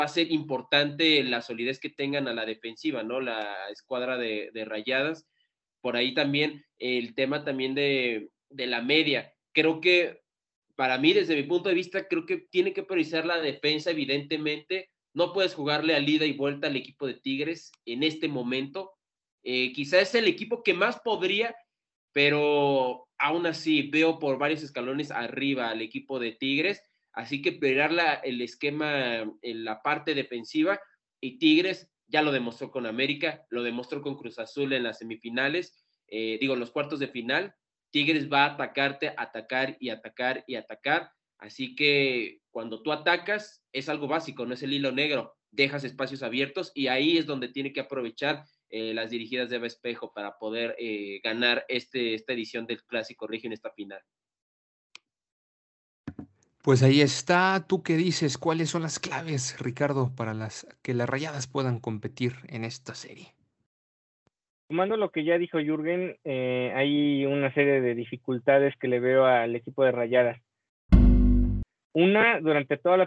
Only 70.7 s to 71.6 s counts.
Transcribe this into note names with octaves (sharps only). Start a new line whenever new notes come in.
G1